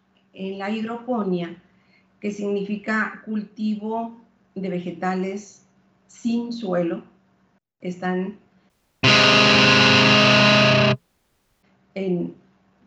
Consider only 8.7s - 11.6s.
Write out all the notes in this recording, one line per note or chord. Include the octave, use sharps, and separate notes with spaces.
C3 G#3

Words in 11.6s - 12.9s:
en,